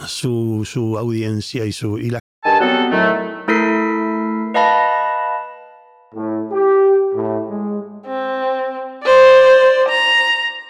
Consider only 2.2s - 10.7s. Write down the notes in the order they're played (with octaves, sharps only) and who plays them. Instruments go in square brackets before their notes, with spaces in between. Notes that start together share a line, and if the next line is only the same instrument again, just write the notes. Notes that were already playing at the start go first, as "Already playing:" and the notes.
[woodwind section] G2 D#3 G#5 A5
F#3 G3 B3 C4 A4 F#5
A2 D#3 F#3 A3
[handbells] A3 E4 A4 A#4 B6 C7
B4 D#5 F5 A5 B5 A#6
[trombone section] A2
G4
A2
G#3
[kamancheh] C4
C5 D5
A#5